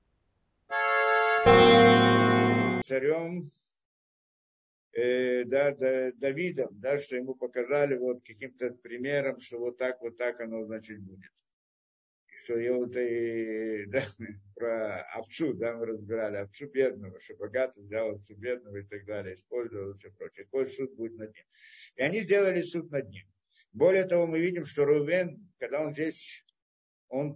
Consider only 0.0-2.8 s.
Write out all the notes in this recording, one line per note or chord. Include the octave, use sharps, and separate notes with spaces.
A4 C#5 F5
A2 F#3 B3 C4 F#4 A#4 F5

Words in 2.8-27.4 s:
царем э, да, да, Давидом, да, что ему показали вот каким-то примером, что вот так, вот так оно, значит, будет. И что я вот и, да, про овцу, да, мы разбирали, овцу бедного, что богатый взял овцу бедного и так далее, использовал и все прочее. Какой суд будет над ним. И они сделали суд над ним. Более того, мы видим, что Рувен, когда он здесь, он